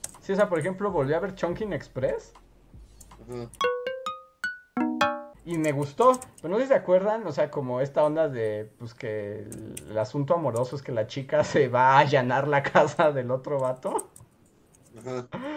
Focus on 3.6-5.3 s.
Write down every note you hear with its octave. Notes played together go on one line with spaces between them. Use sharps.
B4 C#6
C5
D#6
F#6
B3 D#4
D5 G#5 C#6 E6 F6 G6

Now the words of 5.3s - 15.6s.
y me gustó, pero no sé si se acuerdan, o sea, como esta onda de, pues que el, el asunto amoroso es que la chica se va a allanar la casa del otro vato. Ajá.